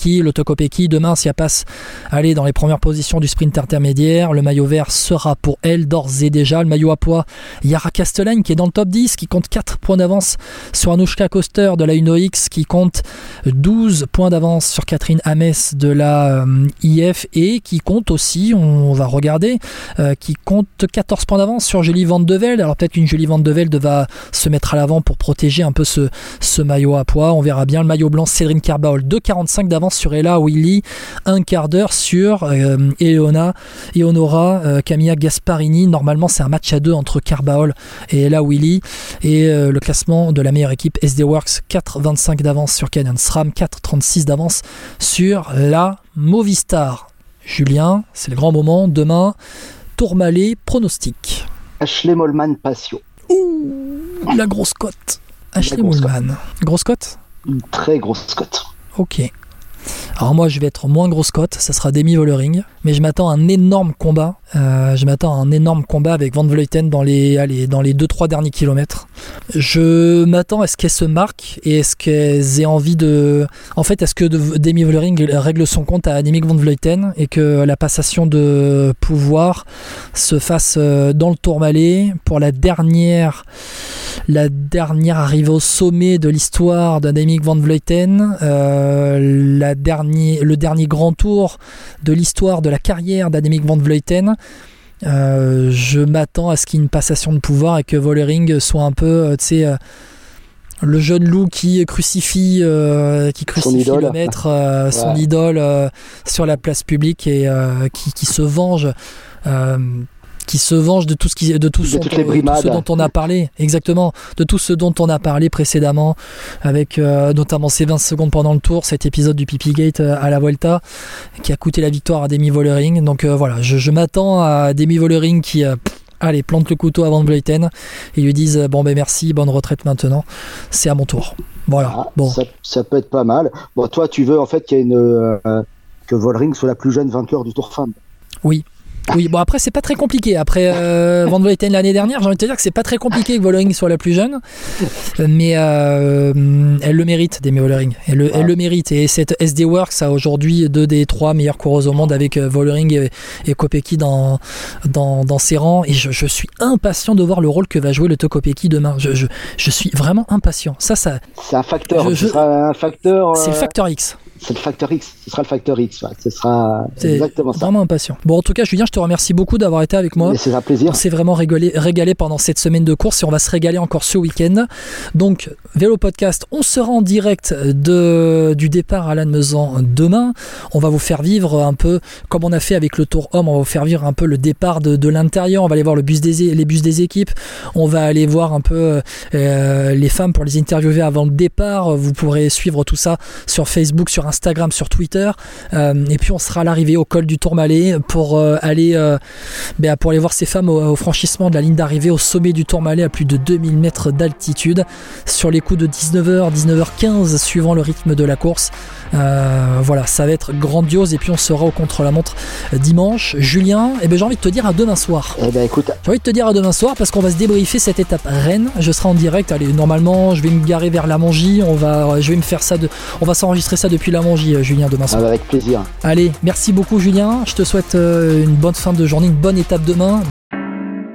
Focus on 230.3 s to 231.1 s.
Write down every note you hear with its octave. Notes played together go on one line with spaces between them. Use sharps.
G3 A3 C#4 D#4 E4